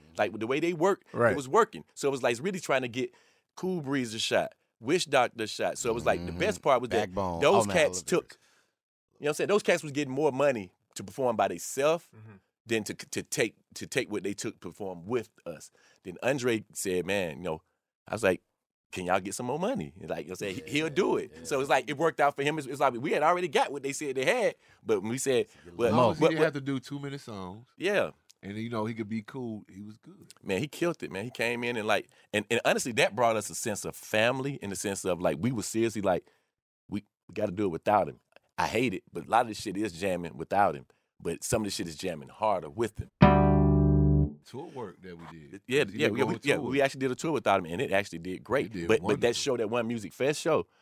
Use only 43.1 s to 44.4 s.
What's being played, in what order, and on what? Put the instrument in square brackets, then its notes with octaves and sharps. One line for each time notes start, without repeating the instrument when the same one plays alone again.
[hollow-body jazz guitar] D2 G3